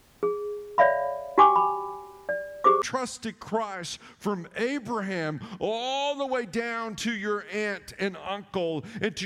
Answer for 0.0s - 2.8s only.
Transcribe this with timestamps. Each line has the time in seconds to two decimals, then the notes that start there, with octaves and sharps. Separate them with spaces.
0.23 G#4
0.78 C#5 D5 E5 F5 B5
1.38 F#4 G4 G5 G#5 D6
1.56 B5
2.29 D5
2.64 G4 G#4 C5 D6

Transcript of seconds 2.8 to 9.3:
trusted Christ from Abraham all the way down to your aunt and uncle and to